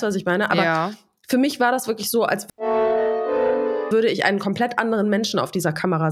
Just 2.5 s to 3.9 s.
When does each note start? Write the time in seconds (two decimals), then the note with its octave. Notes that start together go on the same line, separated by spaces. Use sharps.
2.61 A#3 F#4 A4 E5
2.95 D#5
3.26 B3 D4 A4 B4 C5
3.63 G#4 D5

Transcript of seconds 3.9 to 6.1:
würde ich einen komplett anderen Menschen auf dieser Kamera